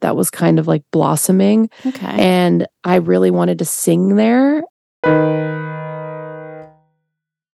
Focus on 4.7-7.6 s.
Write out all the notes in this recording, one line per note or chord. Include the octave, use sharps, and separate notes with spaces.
D#3 B4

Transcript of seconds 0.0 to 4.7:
that was kind of like blossoming. Okay. And I really wanted to sing there.